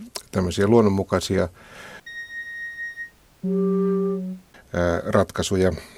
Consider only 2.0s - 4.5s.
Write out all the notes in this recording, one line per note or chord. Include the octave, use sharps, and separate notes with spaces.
A#6
F#3 G4